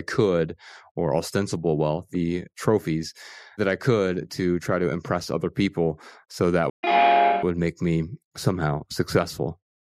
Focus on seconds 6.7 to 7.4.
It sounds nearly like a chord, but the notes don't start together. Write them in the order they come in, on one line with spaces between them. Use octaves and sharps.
F4 G#4 G3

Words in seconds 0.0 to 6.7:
could, or ostensible wealth, the trophies that I could to try to impress other people. So that